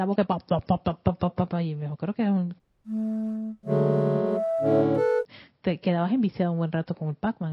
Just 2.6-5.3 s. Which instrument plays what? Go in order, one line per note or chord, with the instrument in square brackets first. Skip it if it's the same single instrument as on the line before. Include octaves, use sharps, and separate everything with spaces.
[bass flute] A3
[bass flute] D3 [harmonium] F#3 G#3 A3
[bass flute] E5
[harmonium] A2 D3 C#4
[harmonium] A4 [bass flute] B4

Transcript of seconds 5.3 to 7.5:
te quedabas enviciado un buen rato con el Pac-Man.